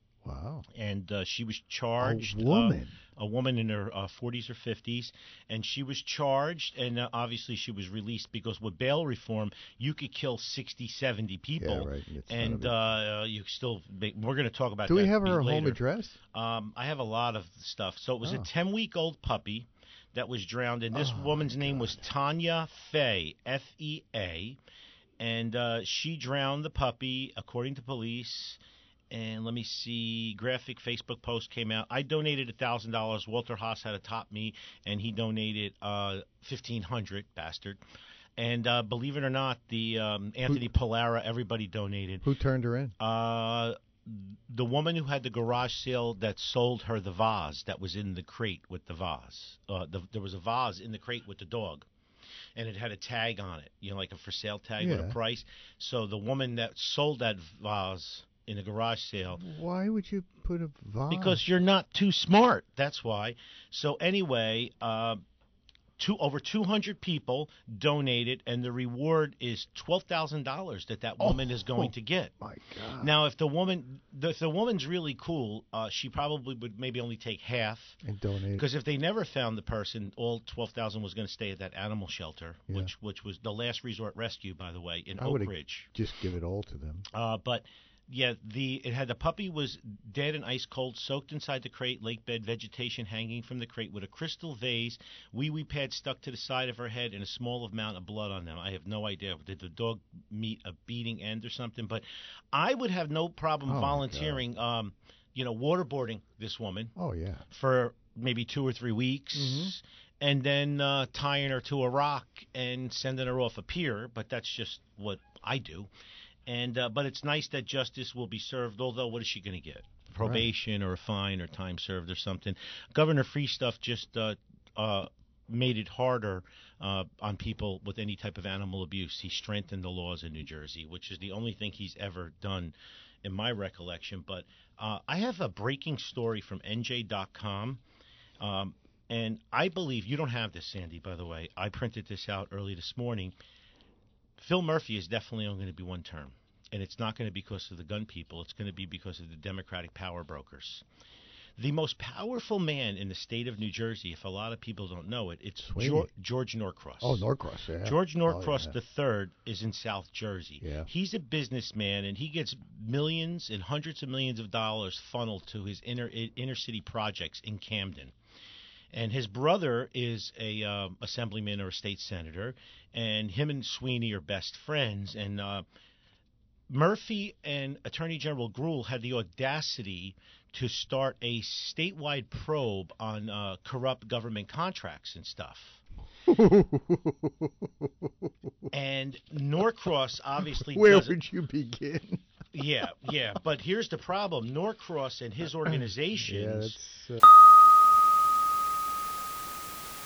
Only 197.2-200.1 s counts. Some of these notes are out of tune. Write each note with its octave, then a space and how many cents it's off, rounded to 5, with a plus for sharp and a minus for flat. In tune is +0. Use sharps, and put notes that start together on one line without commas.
D#6 +5